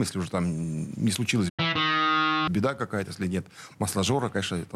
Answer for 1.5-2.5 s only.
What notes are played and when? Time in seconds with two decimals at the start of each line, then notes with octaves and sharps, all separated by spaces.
1.59 E3
1.75 D#3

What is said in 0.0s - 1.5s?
если уже там не случилась